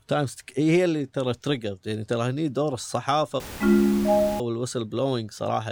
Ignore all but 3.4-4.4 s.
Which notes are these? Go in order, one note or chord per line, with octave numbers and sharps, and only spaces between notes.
G#3 C#4 F4
D#5 G#5